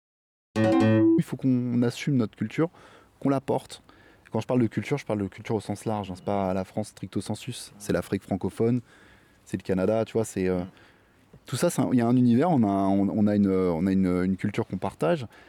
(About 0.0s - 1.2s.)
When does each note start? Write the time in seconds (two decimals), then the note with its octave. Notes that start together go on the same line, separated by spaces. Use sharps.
0.56 A2
0.64 F#3
0.72 C4
0.80 A2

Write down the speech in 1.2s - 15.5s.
il faut qu'on assume notre culture, qu'on la porte. Quand je parle de culture, je parle de culture au sens large. hein. C'est pas la France stricto sensus. C'est l'Afrique francophone, c'est le Canada, tu vois. C'est euh, tout ça. Il y a un univers. On a, on, on a une, on a une, une culture qu'on partage